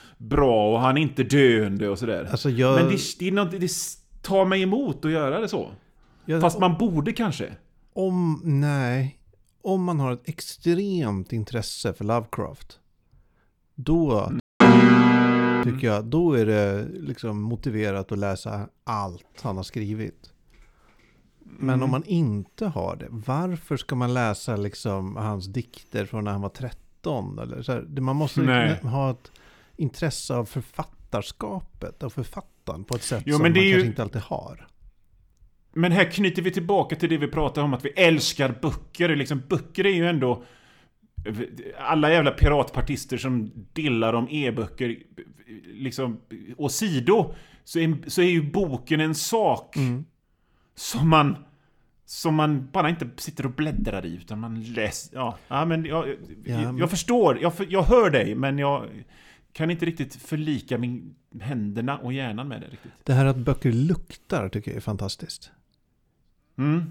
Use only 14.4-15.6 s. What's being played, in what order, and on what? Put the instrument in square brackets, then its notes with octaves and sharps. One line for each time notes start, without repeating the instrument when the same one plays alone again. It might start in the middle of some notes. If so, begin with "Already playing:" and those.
[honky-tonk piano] B2 G3 A#3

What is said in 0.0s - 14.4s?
bra och han är inte döende och sådär. Alltså jag, Men det, det, är något, det tar mig emot att göra det så. jag, Fast man borde kanske. Om, nej, om man har ett extremt intresse för Lovecraft. Då Mm.